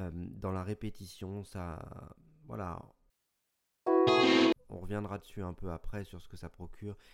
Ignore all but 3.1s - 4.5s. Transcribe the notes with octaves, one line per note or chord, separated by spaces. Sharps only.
E4 F#4 B4
A3 G#4
B3 C4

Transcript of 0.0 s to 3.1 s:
euh, dans la répétition, ça, voilà,